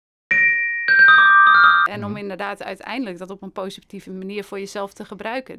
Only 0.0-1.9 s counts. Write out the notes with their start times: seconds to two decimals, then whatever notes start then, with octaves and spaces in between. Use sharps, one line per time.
0.31 A#6 D7
0.88 G6
0.99 G6
1.08 D#6
1.18 D6
1.47 D#6
1.54 F6
1.64 D#6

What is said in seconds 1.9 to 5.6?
En mm. om inderdaad uiteindelijk dat op een positieve manier voor jezelf te gebruiken.